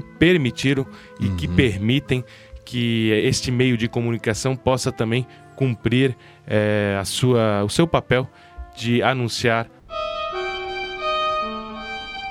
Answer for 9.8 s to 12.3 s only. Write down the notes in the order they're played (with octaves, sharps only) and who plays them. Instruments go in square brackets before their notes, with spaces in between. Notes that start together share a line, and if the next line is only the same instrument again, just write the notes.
[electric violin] D#5 E5
F#4 G5
G5
D#5
A3
G5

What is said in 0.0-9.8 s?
permitiram e uhum. que permitem que este meio de comunicação possa também cumprir é, a sua, o seu papel de anunciar